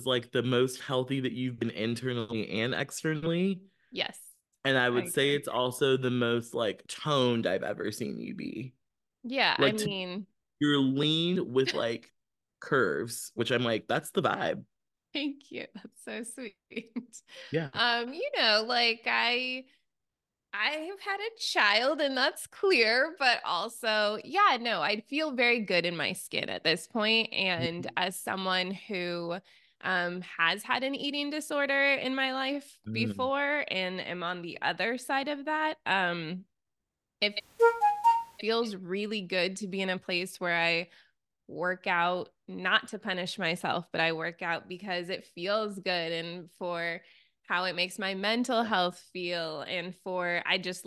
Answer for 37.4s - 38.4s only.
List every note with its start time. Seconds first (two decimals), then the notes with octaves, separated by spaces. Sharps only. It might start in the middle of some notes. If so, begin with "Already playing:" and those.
37.60 A#4
37.81 G#5
38.04 A#5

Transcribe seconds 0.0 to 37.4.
like the most healthy that you've been internally and externally. Yes, And I I would say it's also the most like toned I've ever seen you be. Yeah, I Like to, mean, you're lean with like curves, which I'm like, that's the vibe. thank you. That's so sweet. Yeah. Um, you know, like I I have had a child and that's clear, but also, yeah, no, I feel very good in my skin at this. And as someone who um, has had an eating disorder in my life Mm, before and am on the other side of that, um, it